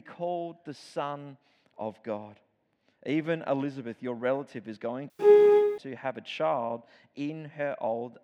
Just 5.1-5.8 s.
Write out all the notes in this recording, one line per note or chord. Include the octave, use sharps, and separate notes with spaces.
G#4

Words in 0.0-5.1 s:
called the Son of God. Even Elizabeth, your relative, is going